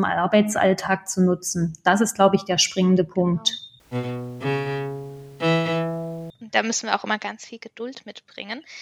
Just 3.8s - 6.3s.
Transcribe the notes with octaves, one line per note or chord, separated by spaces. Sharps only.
B2
C#3
E3